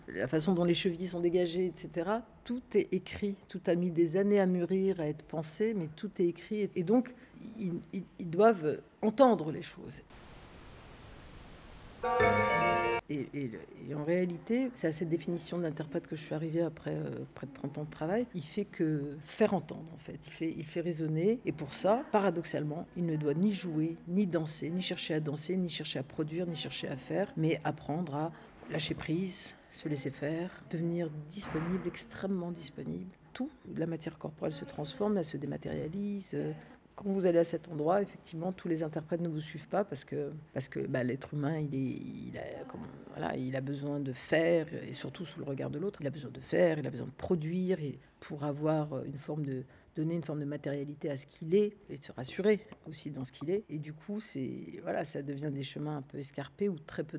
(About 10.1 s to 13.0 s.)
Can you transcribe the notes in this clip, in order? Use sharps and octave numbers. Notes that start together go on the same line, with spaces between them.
A#3 B4 F#5
G#2 A4 C5 F5 A6 C#7
E2 G2 D5
F4 E7
A#4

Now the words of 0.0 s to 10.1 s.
la façon dont les chevilles sont dégagées, etc. Tout est écrit, tout a mis des années à mûrir, à être pensé, mais tout est écrit. Et donc, ils, doivent entendre les choses.